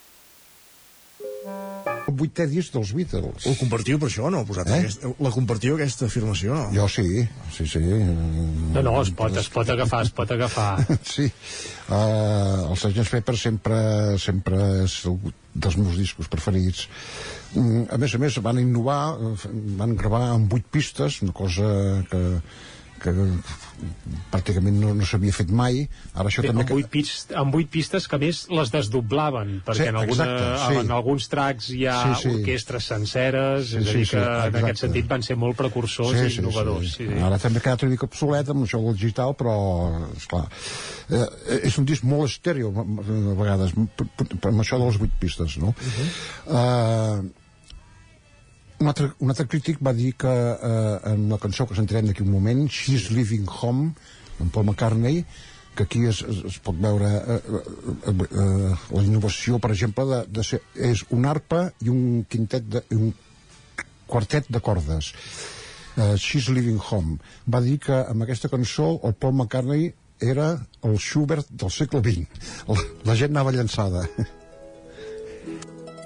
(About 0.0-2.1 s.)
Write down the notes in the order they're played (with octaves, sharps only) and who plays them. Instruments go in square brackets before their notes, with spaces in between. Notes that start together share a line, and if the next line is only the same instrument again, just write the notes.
[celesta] G#4 C5
[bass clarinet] G3
[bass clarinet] A#2 [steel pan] D5 G#5 [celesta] D#6 A6 D7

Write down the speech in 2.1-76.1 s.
el vuitè disc dels Beatles ho compartiu per això no? Eh? aquest, la compartiu aquesta afirmació no? jo sí, sí, sí no, no, es pot, es pot agafar es pot agafar sí uh, el Sgt. Pepper sempre sempre és dels meus discos preferits mm, a més a més van innovar van gravar amb vuit pistes una cosa que que pràcticament no, no s'havia fet mai ara això Bé, també amb, vuit pistes, amb vuit pistes que més les desdoblaven perquè sí, en, alguna, exacte, sí. en alguns tracks hi ha sí, sí. orquestres senceres sí, és a dir que sí, en aquest sentit van ser molt precursors sí, i innovadors sí, sí. Sí, sí. ara també ha quedat una mica obsolet amb això del digital però esclar eh, és un disc molt estèreo a vegades amb això de les vuit pistes no? Uh -huh. uh, un altre, un altre crític va dir que eh, en la cançó que sentirem d'aquí un moment She's Living Home en Paul McCartney que aquí es, es, es pot veure eh, eh, eh, la innovació per exemple de, de ser, és un arpa i un quintet de, un quartet de cordes. Eh, She's Living Home. Va dir que amb aquesta cançó el Paul McCartney era el Schubert del segle XX la, la gent anava llançada